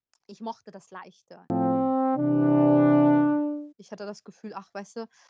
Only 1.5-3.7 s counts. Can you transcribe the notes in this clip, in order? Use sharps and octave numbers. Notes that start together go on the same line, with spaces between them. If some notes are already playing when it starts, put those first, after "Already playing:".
Already playing: A2 F3 C4
C3 E3 D4